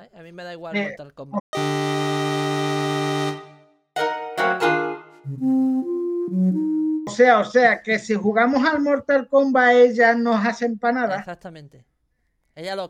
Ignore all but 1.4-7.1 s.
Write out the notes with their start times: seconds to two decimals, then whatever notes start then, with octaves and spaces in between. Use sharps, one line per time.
1.53 D3 G4 D#5
3.96 D#4 A#4 D#5 F#5
4.37 F#3 A3 A#3 C4 C#4 F#4
4.60 D#3 D4 F4 G#4 A#4 A5
5.25 C#3
5.40 C4
5.84 F4
6.30 F#3
6.53 D#4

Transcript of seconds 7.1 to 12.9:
O sea, o sea, que si jugamos al Mortal Kombat, ella nos hace empanada. Exactamente. Ella lo